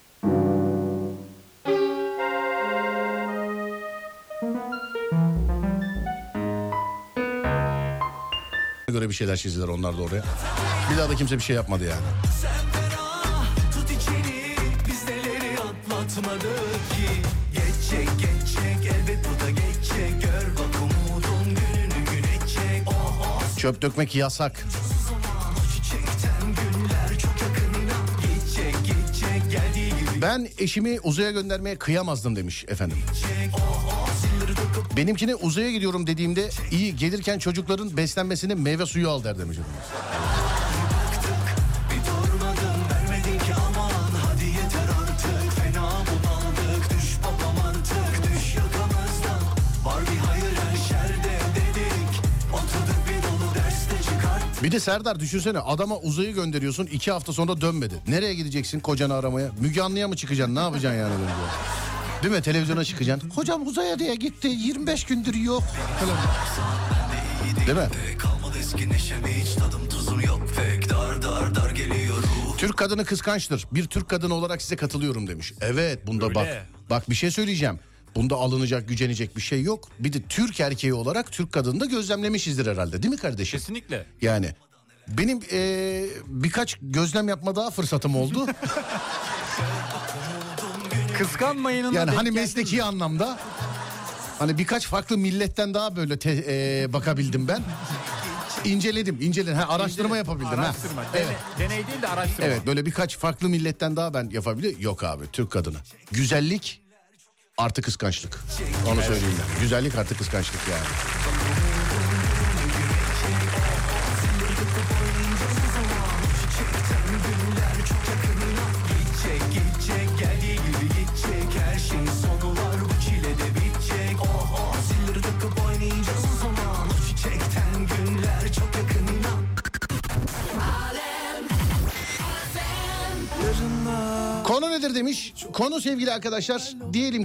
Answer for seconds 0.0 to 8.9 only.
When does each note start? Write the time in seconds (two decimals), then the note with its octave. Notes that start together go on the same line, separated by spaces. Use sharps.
0.23 G2 C#3 E3 F#3 D4
1.65 C#4 G4
2.18 C5 F5 A#5
2.61 G#3
3.28 D#5
4.30 D#5
4.42 A#3
4.54 B3
4.72 F6
4.95 A#4
5.12 E3
5.35 B1
5.49 F3
5.63 G3
5.81 A6
5.95 A1
6.06 F#5
6.35 G#2
6.72 B5
7.16 B3
7.44 C#2
8.01 C6
8.32 F7
8.53 A6